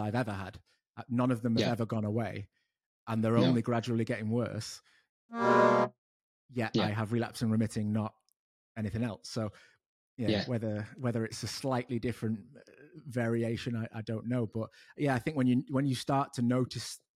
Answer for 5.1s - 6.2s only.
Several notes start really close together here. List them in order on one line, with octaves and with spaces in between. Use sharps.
A#3 G3 B2 G#3